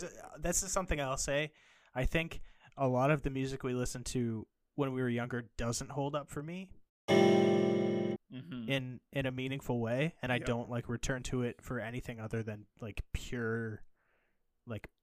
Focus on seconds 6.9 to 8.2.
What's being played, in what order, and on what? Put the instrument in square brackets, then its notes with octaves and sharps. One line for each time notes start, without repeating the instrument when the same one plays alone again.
[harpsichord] A2 C3 D#3 F3 G3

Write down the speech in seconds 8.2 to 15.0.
Mhm. in in a meaningful way, and I Yeah. don't like return to it for anything other than like pure like